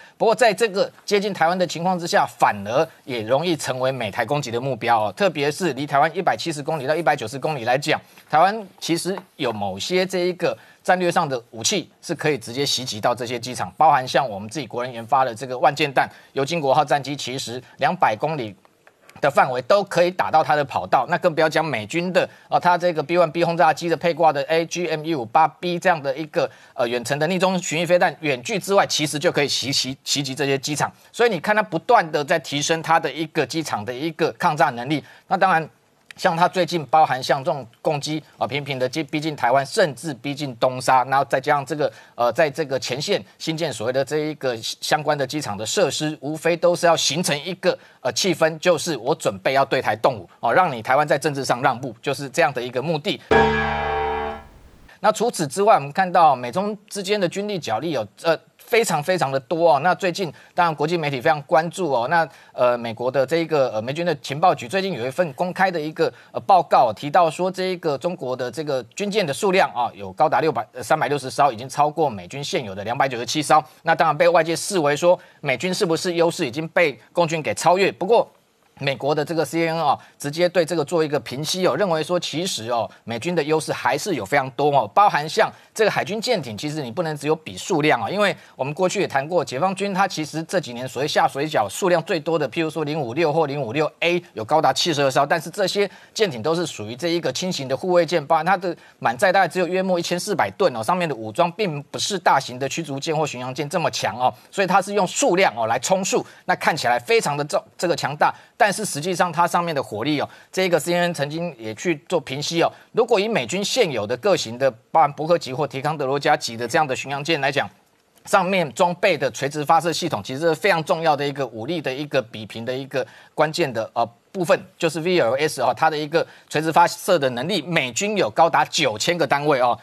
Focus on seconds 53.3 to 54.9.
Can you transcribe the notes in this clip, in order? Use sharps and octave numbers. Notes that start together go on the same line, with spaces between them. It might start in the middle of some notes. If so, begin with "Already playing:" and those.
D2 A3 A#4 G5 G#6